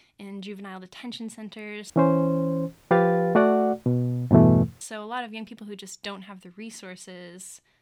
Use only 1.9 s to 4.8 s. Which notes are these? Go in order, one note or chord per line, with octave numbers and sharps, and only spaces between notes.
E3 C#4 C5
F3 G4 B4 F5 A6
A3 F#4 D5 F#5
B2
E2 G2 B2 E3 A3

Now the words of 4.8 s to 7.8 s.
So a lot of young people who just don't have the resources